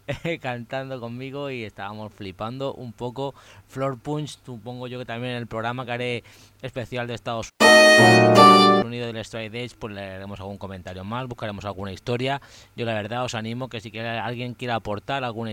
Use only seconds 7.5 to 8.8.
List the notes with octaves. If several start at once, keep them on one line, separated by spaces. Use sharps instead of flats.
A3 D#4 F#4 A4 D#5
A#2 F#3 A3 D#4 F#4
G3 D4 F#4 A4 D5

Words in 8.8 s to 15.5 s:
Unidos del Stride Edge, pues le haremos algún comentario más, buscaremos alguna historia. Yo la verdad os animo que si quiere, alguien quiera aportar alguna